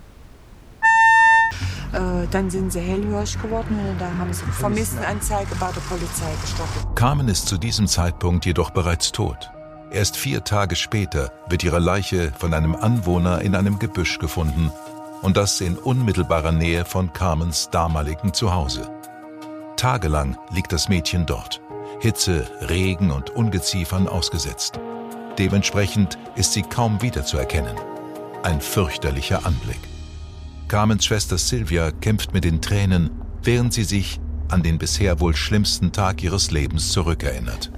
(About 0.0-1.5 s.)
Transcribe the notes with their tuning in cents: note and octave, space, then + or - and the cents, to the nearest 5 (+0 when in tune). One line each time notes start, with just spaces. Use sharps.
A5 +40